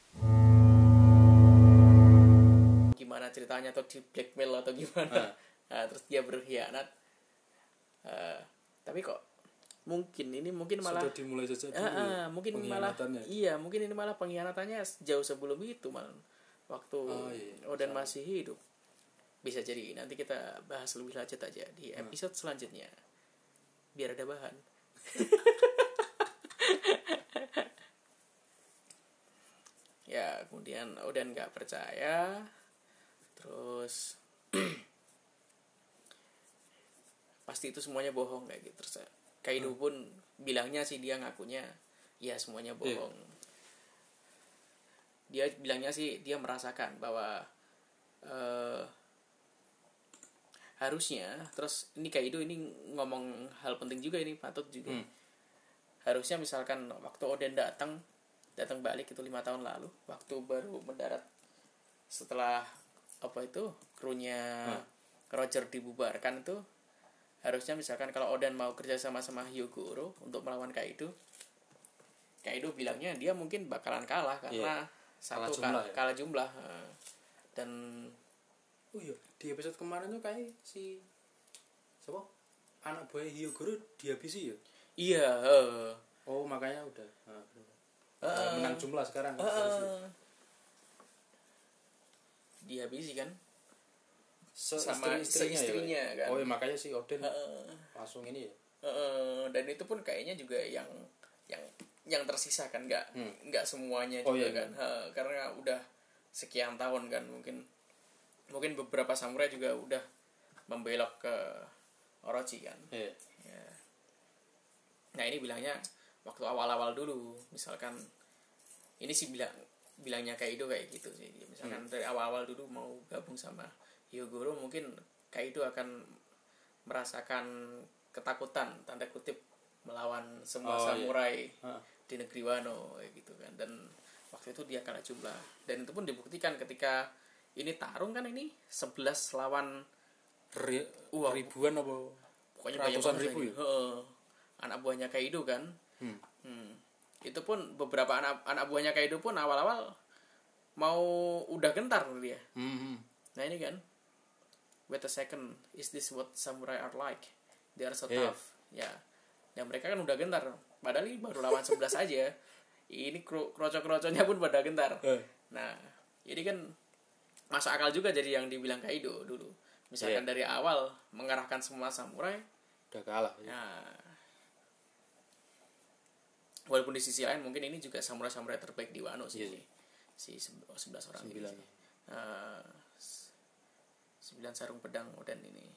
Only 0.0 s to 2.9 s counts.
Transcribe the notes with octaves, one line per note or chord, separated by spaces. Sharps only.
E2 A2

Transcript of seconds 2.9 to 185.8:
gimana ceritanya atau di blackmail atau gimana. Ah. Nah, terus dia berkhianat. Eh, tapi kok mungkin ini mungkin malah sudah dimulai Ah, dulu ah, mungkin malah iya mungkin ini malah pengkhianatannya jauh sebelum itu malah waktu Oh, iya. Oden masih hidup. Bisa jadi nanti kita bahas lebih lanjut aja di episode selanjutnya. Biar ada bahan. Ya kemudian Oden nggak percaya. Terus pasti itu semuanya bohong kayak gitu terus Kaido pun bilangnya sih dia ngakunya ya semuanya bohong. Dia bilangnya sih dia merasakan bahwa eh harusnya terus ini Kaido ini ngomong hal penting juga ini patut juga. Hmm. harusnya misalkan waktu Oden datang datang balik itu lima tahun lalu waktu baru mendarat setelah apa itu krunya Roger dibubarkan itu harusnya misalkan kalau Oden mau kerja sama sama Hyogoro untuk melawan Kaido Kaido bilangnya dia mungkin bakalan kalah karena satu Kalah jumlah kalah, ya? kalah jumlah dan oh iya di episode kemarin tuh kayak si siapa? Anak buah Hyogoro dihabisi ya? Iya eh. oh makanya udah nah, Udah menang jumlah sekarang. Eh, dihabisi kan Se- sama istri-istrinya seistrinya, ya? kan. oh iya makanya si Oden Eh, langsung ini ya eh, dan itu pun kayaknya juga yang yang yang tersisa kan nggak Hmm. nggak semuanya Oh, juga iya, kan Eh, karena udah sekian tahun kan mungkin mungkin beberapa samurai juga udah membelok ke Orochi kan Iya. ya. nah ini bilangnya waktu awal-awal dulu misalkan ini sih bilang bilangnya Kaido kayak gitu sih misalkan dari awal-awal dulu mau gabung sama Hyogoro mungkin Kaido akan merasakan ketakutan tanda kutip melawan semua Oh, iya. samurai Heeh. di negeri Wano kayak gitu kan dan waktu itu dia kalah jumlah dan itu pun dibuktikan ketika ini tarung kan ini 11 lawan Ri- Wah. ribuan apa pokoknya banyak Ratusan banget ribu ya? Heeh. anak buahnya Kaido kan Hmm. Hmm. itu pun beberapa anak anak buahnya Kaido pun awal-awal mau udah gentar dia Hmm, hmm. nah ini kan wait a second is this what samurai are like they are so iya. tough ya dan mereka kan udah gentar padahal ini baru lawan 11 aja ini kroco-kroconya pun pada gentar uh. nah jadi kan masuk akal juga jadi yang dibilang Kaido dulu misalkan yeah. dari awal mengarahkan semua samurai udah kalah iya. ya. nah, walaupun di sisi lain mungkin ini juga samurai-samurai terbaik di Wano sih yeah. si 11 orang 9. ini 9 sarung pedang Oden ini.